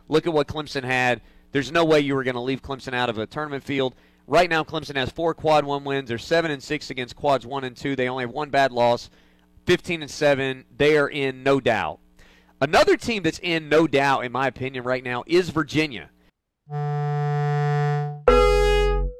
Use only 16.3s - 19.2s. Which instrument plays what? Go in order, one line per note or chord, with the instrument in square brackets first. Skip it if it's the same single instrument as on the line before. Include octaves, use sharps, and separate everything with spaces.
[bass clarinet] D3
[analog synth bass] F#1 [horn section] G#4 [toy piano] B4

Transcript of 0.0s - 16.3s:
Look at what Clemson had. There's no way you were going to leave Clemson out of a tournament field. Right now, Clemson has four quad one wins. They're seven and six against quads one and two. They only have one bad loss. Fifteen and seven. They are in no doubt. Another team that's in no doubt, in my opinion, right now is Virginia.